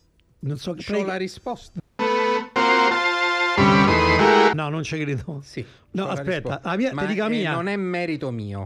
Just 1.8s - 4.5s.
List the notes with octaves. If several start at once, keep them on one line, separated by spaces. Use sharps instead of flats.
A3 B3
A#3 C4 F4 F#4 C5
F4 C5 A5
D2 G2 C3 G3 C#4 B5
E2 D#3 A3 B4 C6 D#6
G#3 A3 E4 F#4 G4 A#4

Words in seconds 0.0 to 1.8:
non so prego- la risposta.